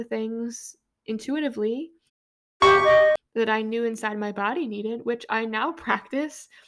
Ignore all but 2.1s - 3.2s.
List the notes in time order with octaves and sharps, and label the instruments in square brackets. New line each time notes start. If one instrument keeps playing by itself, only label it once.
[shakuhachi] G4 [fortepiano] C#6
[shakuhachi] D#5